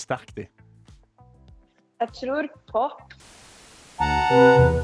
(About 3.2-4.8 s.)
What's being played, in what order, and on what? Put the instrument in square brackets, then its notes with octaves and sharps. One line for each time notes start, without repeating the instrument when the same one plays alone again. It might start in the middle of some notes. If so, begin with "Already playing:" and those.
[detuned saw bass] D2 [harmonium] F#5 A5 A#5
[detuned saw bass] C3 [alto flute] B4
[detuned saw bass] E2